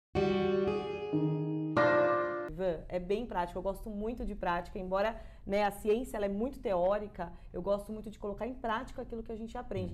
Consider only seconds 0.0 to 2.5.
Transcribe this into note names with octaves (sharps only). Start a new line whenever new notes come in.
G3 F#4
G#4
D#3
D4 F4 C5 D6 A#6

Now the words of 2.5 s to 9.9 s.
Ivan, é bem prático. Eu gosto muito de prática, embora né, a ciência ela é muito teórica, eu gosto muito de colocar em prática aquilo que a gente aprende.